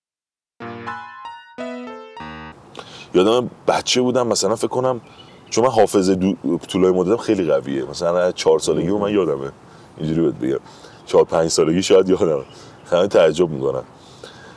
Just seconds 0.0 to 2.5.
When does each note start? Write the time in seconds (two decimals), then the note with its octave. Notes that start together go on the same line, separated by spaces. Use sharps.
0.60 G2 A#2 A#3
0.87 G#5 B5 C6 E6 F#6 A6
1.25 A#5
1.58 B3 D#5 E5
1.87 A4 C5
2.17 D#2 A#5